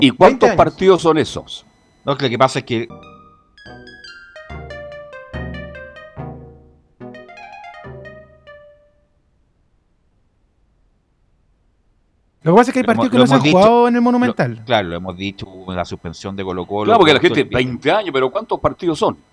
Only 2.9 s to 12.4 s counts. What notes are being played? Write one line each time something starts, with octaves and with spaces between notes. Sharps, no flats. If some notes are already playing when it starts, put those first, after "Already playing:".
Already playing: F2 D#3 G3 B3 D6
D#6
G#6
C2 B2 B3 G6
G#6
G6
F6
D#5
D2 C3 D#3 F5
D5
D5
C5
D2 C3 F3 B3 D#5
D5
C5
D#5
D2 C3 D#3 B3
B2 G#3 B3
D#5
F5
G#5
G5
G#5
F5
D#5
D2 C3 G3 D5
D#5
D5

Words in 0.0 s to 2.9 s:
¿Y 20 cuántos partidos son esos? No, lo que pasa es que.